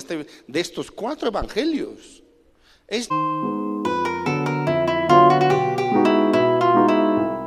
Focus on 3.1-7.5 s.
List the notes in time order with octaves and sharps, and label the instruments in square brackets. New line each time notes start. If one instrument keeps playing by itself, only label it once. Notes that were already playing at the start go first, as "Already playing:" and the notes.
Already playing: [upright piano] D#3 [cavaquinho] C5
[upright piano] G#3 B3 D#4
[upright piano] F2 [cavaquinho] B4
[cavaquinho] A#4
[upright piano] D3 F#3 B3 [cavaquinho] A4
[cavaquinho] A#4
[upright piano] F2 [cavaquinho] E4
[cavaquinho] E4
[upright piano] D3 F#3 B3 [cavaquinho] F4
[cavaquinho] F#4
F#4
[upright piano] B2 [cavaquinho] G4
[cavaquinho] G4
[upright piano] G#3 B3 D#4 F#4
[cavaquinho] E4
[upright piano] B2 [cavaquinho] E4
[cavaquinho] F4
[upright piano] G#3 B3 D#4 F#4
[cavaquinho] E4
[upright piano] C2